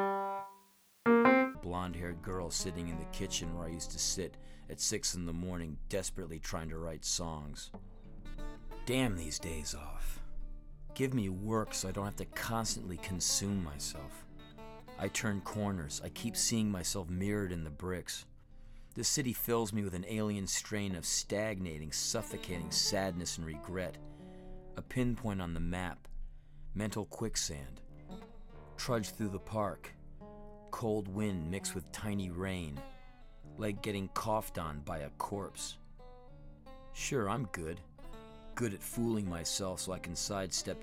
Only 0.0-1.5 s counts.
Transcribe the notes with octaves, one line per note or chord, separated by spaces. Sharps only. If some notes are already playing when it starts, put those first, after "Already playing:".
Already playing: G3
A#3
C4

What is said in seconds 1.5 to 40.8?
blonde haired girl sitting in the kitchen where I used to sit at 6 in the morning, desperately trying to write songs. Damn these days off. Give me work so I don't have to constantly consume myself. I turn corners. I keep seeing myself mirrored in the bricks. The city fills me with an alien strain of stagnating, suffocating sadness and regret. A pinpoint on the map, mental quicksand. Trudge through the park, cold wind mixed with tiny rain, like getting coughed on by a corpse. Sure, I'm good. Good at fooling myself so I can sidestep